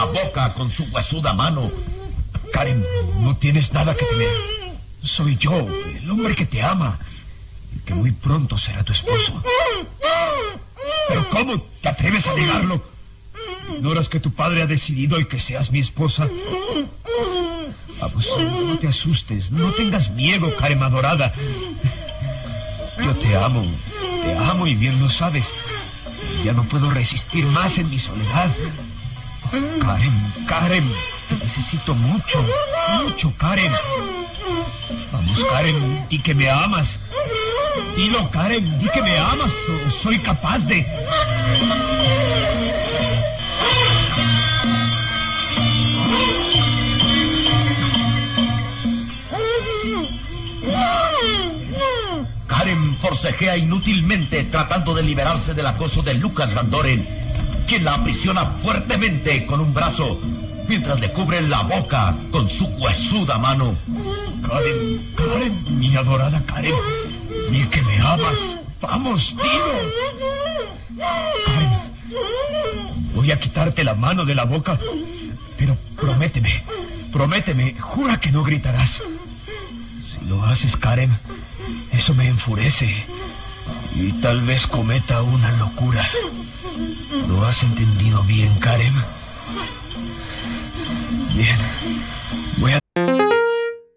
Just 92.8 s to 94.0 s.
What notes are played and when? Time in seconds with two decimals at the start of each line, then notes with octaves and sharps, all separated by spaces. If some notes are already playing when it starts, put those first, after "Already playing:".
92.96 F3
93.08 C4
93.19 G#4
93.31 A#4